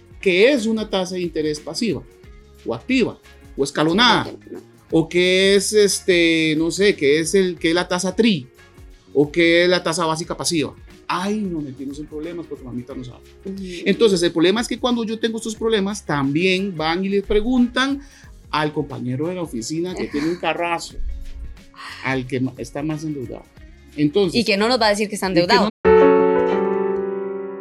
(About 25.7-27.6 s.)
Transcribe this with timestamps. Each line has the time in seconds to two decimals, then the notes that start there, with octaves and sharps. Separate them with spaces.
25.85 F#3 A4
26.01 C#4
26.19 F#3
26.35 B4
26.52 G3